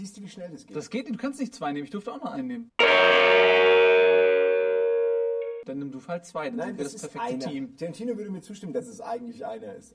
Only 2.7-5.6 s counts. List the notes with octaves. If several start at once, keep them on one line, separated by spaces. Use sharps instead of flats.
A#4 C#5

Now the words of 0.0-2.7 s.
Siehst du, wie schnell das geht? Das geht, du kannst nicht zwei nehmen, ich durfte auch noch einen nehmen.